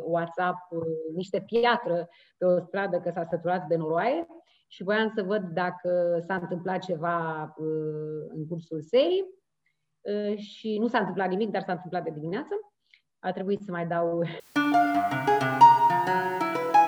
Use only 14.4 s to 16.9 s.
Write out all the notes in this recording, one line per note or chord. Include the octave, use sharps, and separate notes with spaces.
D4
F5
G2
C3
G#4
C3
A#5
F3
F#3
E4
B4
G#5